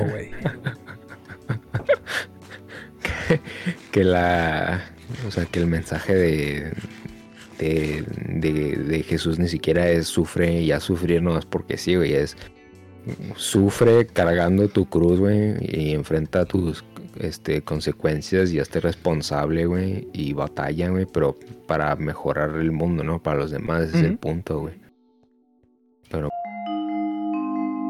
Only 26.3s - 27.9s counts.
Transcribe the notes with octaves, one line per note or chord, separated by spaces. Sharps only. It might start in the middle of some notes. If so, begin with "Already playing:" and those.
Already playing: F5
G#3
D#4
G#3
D#4
C4
G#3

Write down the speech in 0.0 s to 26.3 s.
güey. que la o sea que el mensaje de de, de, de Jesús ni siquiera es sufre y a sufrir no es porque sí güey es sufre cargando tu cruz güey y enfrenta tus este consecuencias y hazte responsable güey y batalla güey pero para mejorar el mundo no para los demás ese es el punto güey. Pero